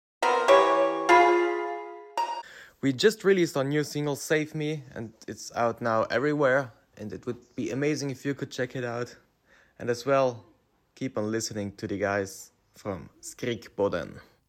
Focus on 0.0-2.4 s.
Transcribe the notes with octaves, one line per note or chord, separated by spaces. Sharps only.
B3 C4 A#4
E3 G4 C#5
F4 G#4 B5
A#5